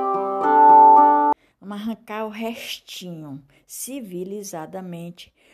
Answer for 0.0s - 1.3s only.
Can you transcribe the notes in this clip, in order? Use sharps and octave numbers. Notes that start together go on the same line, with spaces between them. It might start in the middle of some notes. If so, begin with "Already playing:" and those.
Already playing: C4 G4 D5
G3
D4 A4 D5
G3
D4 A4 D5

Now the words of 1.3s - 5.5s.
Vamos arrancar o restinho civilizadamente